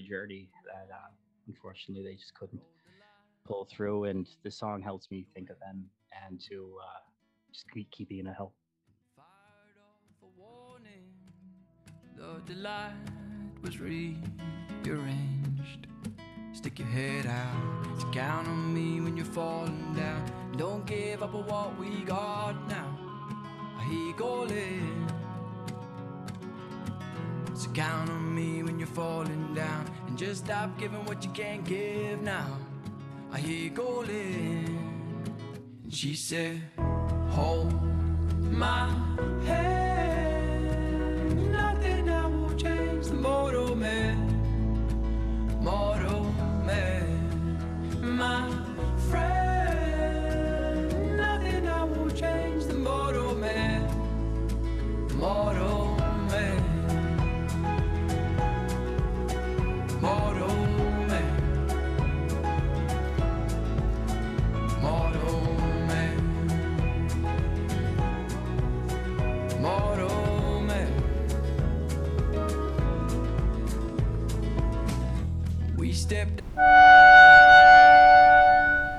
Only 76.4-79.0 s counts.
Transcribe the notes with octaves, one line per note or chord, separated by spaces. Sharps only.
D4 F#5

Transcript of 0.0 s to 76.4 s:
journey that uh, unfortunately they just couldn't pull through, and the song helps me think of them and to uh, just keep, keep being a help. Fired off a warning. The delight was rearranged. Stick your head out. So count on me when you're falling down. Don't give up on what we got now. I hear calling. So count on me when you're falling down. And just stop giving what you can't give now. I hear you calling. And she said, Hold my hand. Nothing I will change the mortal man. Mortal man. My stepped